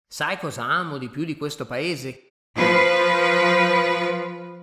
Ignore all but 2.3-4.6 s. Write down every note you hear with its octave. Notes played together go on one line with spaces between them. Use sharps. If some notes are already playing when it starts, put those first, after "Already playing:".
F3 B4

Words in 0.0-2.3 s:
Sai cosa amo di più di questo paese?